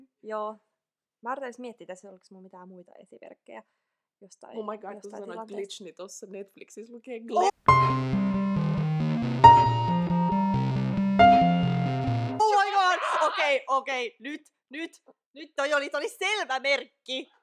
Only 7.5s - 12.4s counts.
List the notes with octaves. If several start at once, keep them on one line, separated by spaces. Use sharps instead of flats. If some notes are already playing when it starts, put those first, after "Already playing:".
C3 C6
C4
G3
G3
D#3
D#3
A#3
C3
A#2 A#5
A#2
F3
F3
G3
C3
G3
G3
C4 F5
F3
C3
C4
A#2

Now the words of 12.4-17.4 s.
Oh my god! Okei, okei, nyt, nyt, nyt toi oli, toi oli selvä merkki.